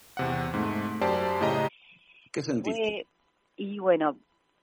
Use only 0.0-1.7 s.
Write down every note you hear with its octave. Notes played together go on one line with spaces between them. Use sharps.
E2 C3 F#5
G#2 A3
F#2 G4 C5 D5 A5
A2 C#3 G4 D#5 A#5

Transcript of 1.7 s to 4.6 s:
¿Qué sentiste? y bueno,